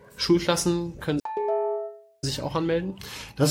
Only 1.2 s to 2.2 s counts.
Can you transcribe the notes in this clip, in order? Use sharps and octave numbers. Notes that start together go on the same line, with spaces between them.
A5
G#4
E5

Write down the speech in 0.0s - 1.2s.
Schulklassen können